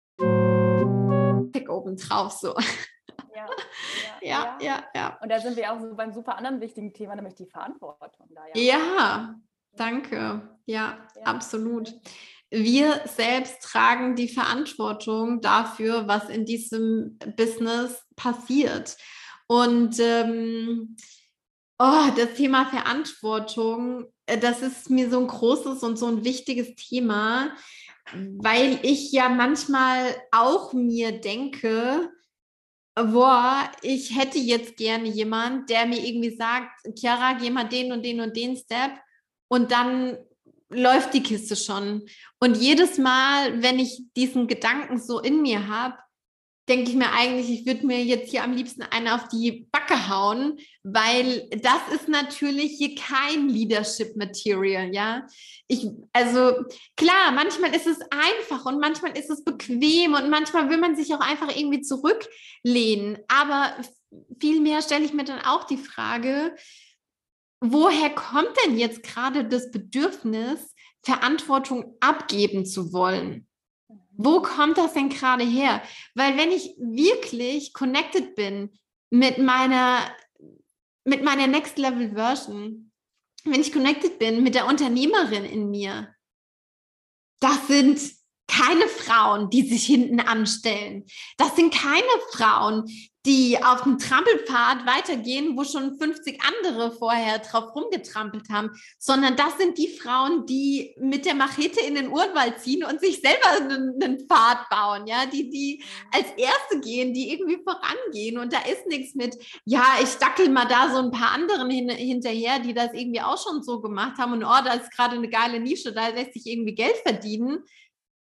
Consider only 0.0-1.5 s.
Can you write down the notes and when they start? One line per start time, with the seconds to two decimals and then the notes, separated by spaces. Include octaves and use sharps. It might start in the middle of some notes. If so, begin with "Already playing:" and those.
0.21 A2 F#3 C5
0.80 B2 G3
1.10 C#5